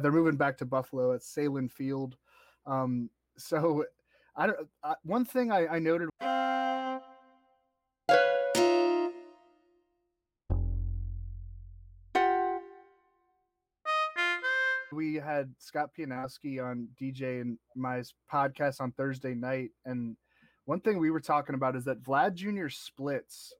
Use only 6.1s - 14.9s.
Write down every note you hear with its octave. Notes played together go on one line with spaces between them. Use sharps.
C4 F5
B4 C#5 F5
D#4 F4 E5
F1
F4 G4 F#5
D#5
F4
C5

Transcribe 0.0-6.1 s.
they're moving back to Buffalo at Sahlen Field. Um, so I don't. Uh, one thing I, I, noted